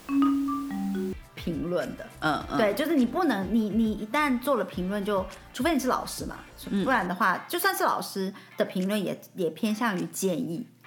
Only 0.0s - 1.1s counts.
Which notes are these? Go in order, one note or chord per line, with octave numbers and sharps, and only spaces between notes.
C#4
D#4
D6
G3
F#4